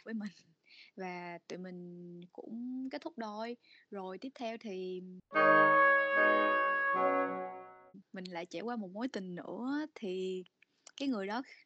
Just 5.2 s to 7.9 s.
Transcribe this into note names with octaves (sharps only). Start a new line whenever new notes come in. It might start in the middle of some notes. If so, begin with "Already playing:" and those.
D#3 G#3 D#4 C#5
B2 G#3 D#4
B2 F#3 C#4